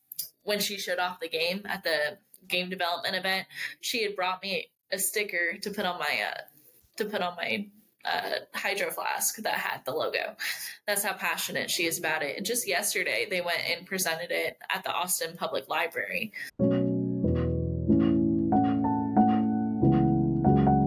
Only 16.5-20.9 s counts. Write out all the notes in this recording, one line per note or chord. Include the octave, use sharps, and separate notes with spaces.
B2 F#3 A3 C#4 C#5
E2 B2 B3
A2 E3 C#4
A2 A3 C#4 F#5
A5
A2 A3 C#4 F#5
C#2 C#3 E3 B3
C#2 C#3 F#3 F#5
F#5